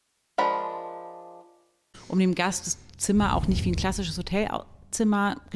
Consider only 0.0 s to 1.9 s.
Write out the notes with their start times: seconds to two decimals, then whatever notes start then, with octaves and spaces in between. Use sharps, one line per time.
0.38 F3 G#3 D4 A#4 B5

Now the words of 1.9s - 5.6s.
um dem Gast das Zimmer auch nicht wie ein klassisches Hotelzimmer